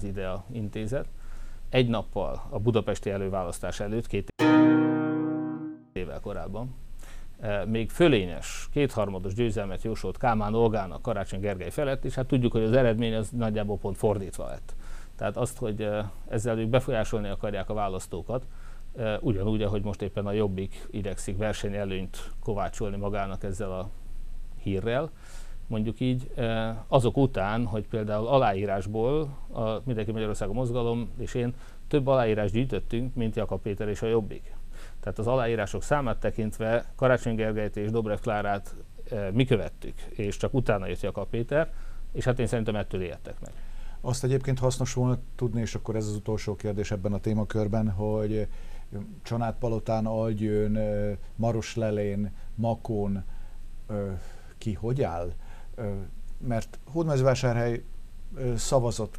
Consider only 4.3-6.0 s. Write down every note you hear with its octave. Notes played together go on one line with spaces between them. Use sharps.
B2 D#3 D#4